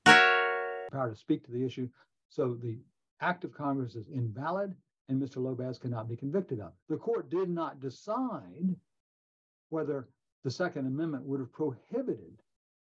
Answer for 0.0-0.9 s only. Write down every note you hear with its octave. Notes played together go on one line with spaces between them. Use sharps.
F#4 A#4 C#5 E5